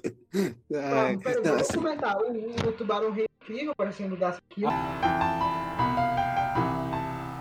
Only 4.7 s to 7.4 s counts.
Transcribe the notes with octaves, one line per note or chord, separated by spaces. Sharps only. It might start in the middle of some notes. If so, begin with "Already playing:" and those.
Already playing: D2 C3 E3 A5 B5
F2 E3 G5
A5
B5
C2 B2 B5
F5
G5
G5
C2 C3 E3 B5
A5